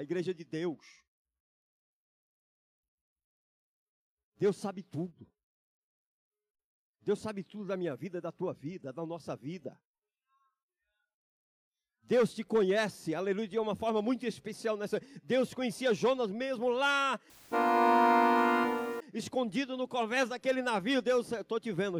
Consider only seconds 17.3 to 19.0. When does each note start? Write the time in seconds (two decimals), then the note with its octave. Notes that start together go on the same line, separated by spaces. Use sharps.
17.52 A#3 B3 D4 F4 A#4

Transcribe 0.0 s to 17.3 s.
a igreja de Deus. Deus sabe tudo. Deus sabe tudo da minha vida, da tua vida, da nossa vida. Deus te conhece, aleluia, de uma forma muito especial nessa. Deus conhecia Jonas mesmo lá,